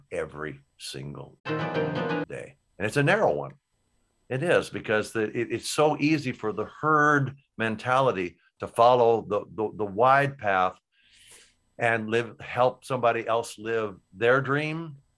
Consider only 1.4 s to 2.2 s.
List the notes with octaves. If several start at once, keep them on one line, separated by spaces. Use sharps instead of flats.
A#2 D#3 F#4 A4 C5 A5
E3 F#3 B3 B4 D5
G2 C3 D#3 F3 A#3 G5
F3 F#3 B3 C4 D4
E3 D4 B4 G#5 A#5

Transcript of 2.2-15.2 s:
day and it's a narrow one it is because the, it, it's so easy for the herd mentality to follow the, the, the wide path and live help somebody else live their dream